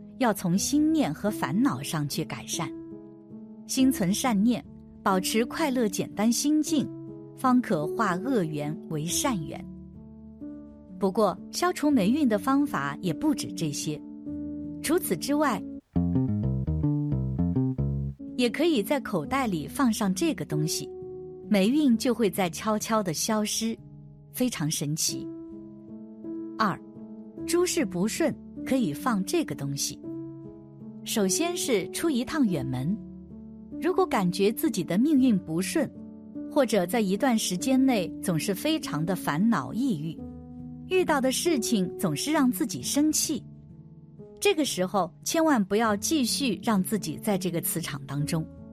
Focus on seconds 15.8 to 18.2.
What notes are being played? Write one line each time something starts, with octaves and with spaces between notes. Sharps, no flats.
F2
C3
G#2
C2
D#2
D3
C2
F2
C3
C#2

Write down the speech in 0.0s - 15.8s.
要从心念和烦恼上去改善，心存善念，保持快乐简单心境，方可化恶缘为善缘。不过，消除霉运的方法也不止这些，除此之外，